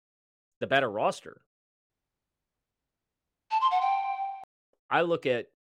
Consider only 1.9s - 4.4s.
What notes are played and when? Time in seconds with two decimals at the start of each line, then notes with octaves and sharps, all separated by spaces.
3.51 A5
3.61 C6
3.71 F#5
3.81 G5